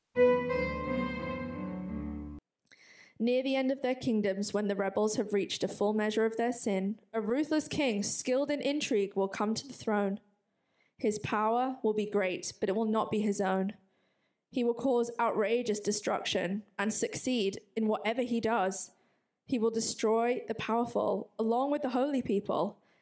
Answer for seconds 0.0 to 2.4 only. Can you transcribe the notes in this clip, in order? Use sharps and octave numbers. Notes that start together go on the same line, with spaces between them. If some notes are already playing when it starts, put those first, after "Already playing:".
F#2 E3 B3 B4
D2 D3 F#3 C5
D2 C3 F#3 B3 C5
F#2 E3 B3
D2 D3 F#3
D2 D3 F#3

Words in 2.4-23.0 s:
Near the end of their kingdoms, when the rebels have reached a full measure of their sin, a ruthless king, skilled in intrigue, will come to the throne. His power will be great, but it will not be his own. He will cause outrageous destruction and succeed in whatever he does. He will destroy the powerful along with the holy people.